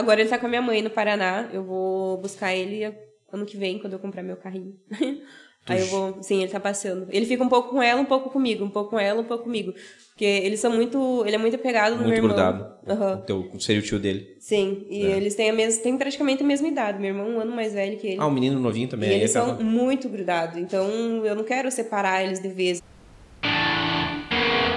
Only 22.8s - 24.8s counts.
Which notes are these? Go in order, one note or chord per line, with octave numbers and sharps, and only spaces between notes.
E2 A2 D4
E2 C#3 A#3 B3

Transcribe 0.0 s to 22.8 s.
Agora ele tá com a minha mãe no Paraná. Eu vou buscar ele ano que vem, quando eu comprar meu carrinho. Aí eu vou. Sim, ele tá passeando. Ele fica um pouco com ela, um pouco comigo. Um pouco com ela, um pouco comigo. Porque eles são muito. Ele é muito apegado no Muito meu irmão. grudado. Aham. O teu, seria o tio dele. Sim, e É. eles têm, a mes... têm praticamente a mesma idade. Meu irmão é um ano mais velho que ele. Ah, um menino novinho também. E eles acaba- são muito grudados, então eu não quero separar eles de vez.